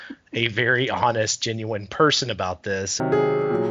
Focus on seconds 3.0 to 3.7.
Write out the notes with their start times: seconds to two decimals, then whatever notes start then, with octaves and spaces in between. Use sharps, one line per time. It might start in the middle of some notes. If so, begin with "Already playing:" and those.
Already playing: C3 D#3 F#3
3.12 G#4
3.50 A#2 F#3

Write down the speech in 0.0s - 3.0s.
a very honest, genuine person about this.